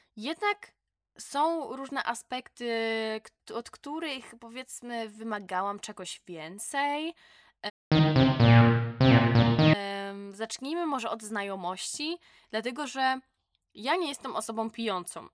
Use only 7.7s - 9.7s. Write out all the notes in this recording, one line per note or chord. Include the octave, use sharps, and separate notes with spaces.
D#3
C3
A#2
C3
A#2
A#2
D#3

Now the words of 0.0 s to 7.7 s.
Jednak są różne aspekty, od których powiedzmy wymagałam czegoś więcej.